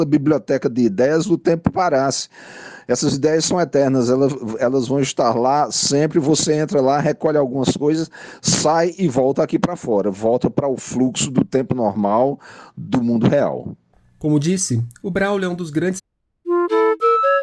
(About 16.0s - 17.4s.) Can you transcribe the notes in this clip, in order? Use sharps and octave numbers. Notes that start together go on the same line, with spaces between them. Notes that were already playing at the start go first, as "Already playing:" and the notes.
F4
E4 A4
A#4 E6
C#5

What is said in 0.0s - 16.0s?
biblioteca de ideias, o tempo parasse. Essas ideias são eternas, elas, elas vão estar lá sempre. Você entra lá, recolhe algumas coisas, sai e volta aqui para fora, volta para o fluxo do tempo normal do mundo real. Como disse, o Braulio é um dos grandes